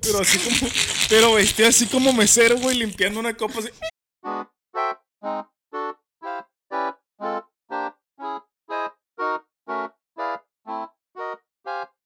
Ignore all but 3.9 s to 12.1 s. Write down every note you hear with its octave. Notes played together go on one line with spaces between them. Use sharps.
G#3 B3 D4 F#4
F#4 A4 C5 E5 G5
G#3 C4 D#4
D4 F#4 A4
E4 G4 C5 F5
C#4 E4 G4 B4 D5
G#3 C4 F4 A4
A#3 D4 G4 C5
C#4 E4 G#4
E4 G#4 C5 D#5 G#5
D#4 F#4 A#4
A3 C#4 F#4 A#4
E4 G#4 B4 D5 F5
A3 C4 E4
F#4 A#4 D#5
G4 C5 F5 G#5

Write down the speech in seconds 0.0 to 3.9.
Pero así como, pero vestido así como mesero, güey, limpiando una copa así,